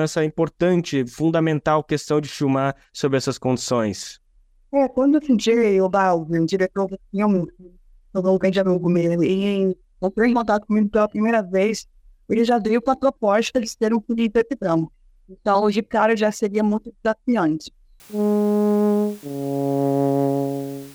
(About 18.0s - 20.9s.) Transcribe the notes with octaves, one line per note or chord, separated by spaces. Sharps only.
G#3
C#3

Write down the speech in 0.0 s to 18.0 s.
nessa importância importante, fundamental questão de filmar sobre essas condições? É, quando eu senti o Balvin, diretor do filme, o grande amigo meu, e entrou em contato comigo pela primeira vez, ele já veio com a proposta de ser um filme interpretando. Então, de cara, já seria muito desafiante.